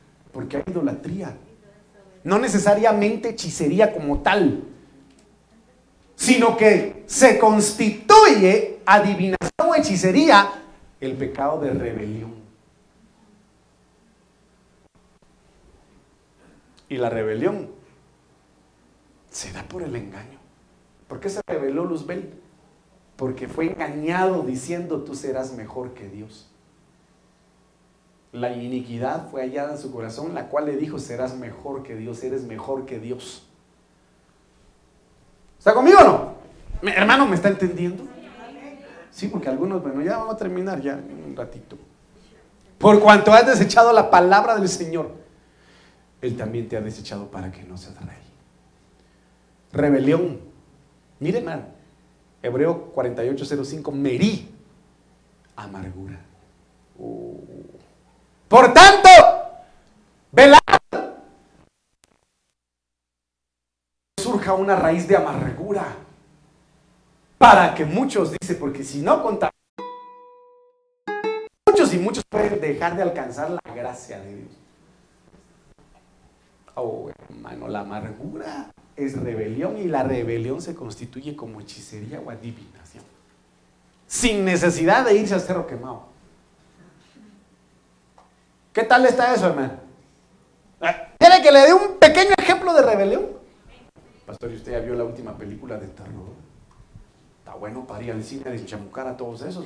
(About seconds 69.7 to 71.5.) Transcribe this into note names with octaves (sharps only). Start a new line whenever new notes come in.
B4
G#4
A4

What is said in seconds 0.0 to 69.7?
porque hay idolatría. No necesariamente hechicería como tal, sino que se constituye adivinación o hechicería el pecado de rebelión. Y la rebelión se da por el engaño. ¿Por qué se rebeló Luzbel? Porque fue engañado diciendo tú serás mejor que Dios la iniquidad fue hallada en su corazón, la cual le dijo, serás mejor que Dios, eres mejor que Dios. ¿Está conmigo o no? hermano, ¿me está entendiendo? Sí, porque algunos, bueno, ya vamos a terminar ya en un ratito. Por cuanto has desechado la palabra del Señor, Él también te ha desechado para que no seas rey. Rebelión. Mire, hermano, Hebreo 4805, merí, amargura. Uh. Por tanto, velad. Surja una raíz de amargura. Para que muchos, dice, porque si no contan